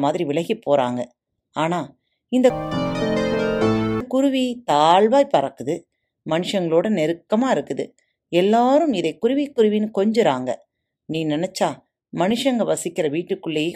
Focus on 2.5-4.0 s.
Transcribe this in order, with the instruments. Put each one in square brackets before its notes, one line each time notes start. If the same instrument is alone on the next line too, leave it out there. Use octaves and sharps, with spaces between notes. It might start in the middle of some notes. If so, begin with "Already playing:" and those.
Already playing: [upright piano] D#3 [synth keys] D#4 C5 D5
[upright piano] F1 [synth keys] D5
[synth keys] D#5
[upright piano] A3
[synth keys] C5
[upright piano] A3
[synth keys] A#4
[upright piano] A2 [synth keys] A4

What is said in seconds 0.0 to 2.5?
மாதிரி விலகி போகிறாங்க ஆனால் இந்த